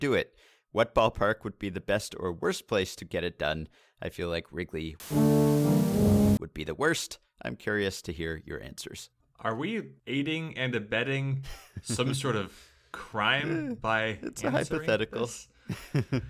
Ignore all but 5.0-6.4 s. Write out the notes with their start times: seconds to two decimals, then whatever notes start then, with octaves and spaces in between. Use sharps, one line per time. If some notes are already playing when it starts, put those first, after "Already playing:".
5.12 D3 A3
5.62 E3 G3 A#3
5.94 F#1 C#2 G2 G#3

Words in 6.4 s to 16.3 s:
would be the worst. I'm curious to hear your answers. Are we aiding and abetting some sort of crime by It's a hypothetical. this?